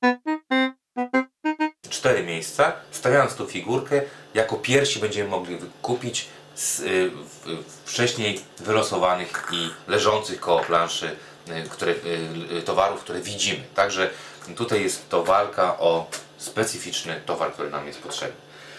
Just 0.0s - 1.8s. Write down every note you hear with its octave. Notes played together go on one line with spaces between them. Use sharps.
B3
D#4
C4
B3
C4
D#4
D#4